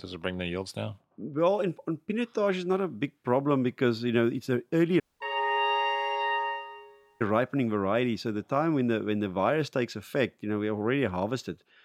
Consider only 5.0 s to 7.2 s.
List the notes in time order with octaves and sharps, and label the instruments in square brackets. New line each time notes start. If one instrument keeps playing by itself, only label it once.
[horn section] G#4 C#5 A#5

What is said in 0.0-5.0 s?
Does it bring the yields down? Well, in, on pinotage is not a big problem because you know it's an early